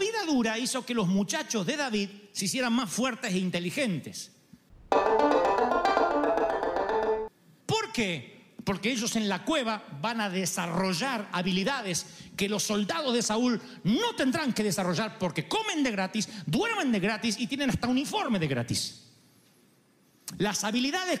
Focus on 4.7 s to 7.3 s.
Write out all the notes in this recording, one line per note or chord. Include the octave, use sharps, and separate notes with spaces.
G3
A3
D4
F3
G3
B3
F4
G4
F4
D4
E3
E3
G3
F3
G3
A3
A3